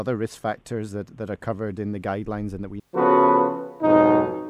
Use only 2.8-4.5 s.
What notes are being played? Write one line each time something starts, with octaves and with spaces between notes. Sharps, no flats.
C#3 F3 B3 F#4 A4 B4
B1 F2 G#2 B2 D#4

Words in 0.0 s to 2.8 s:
other risk factors that, that are covered in the guidelines and that we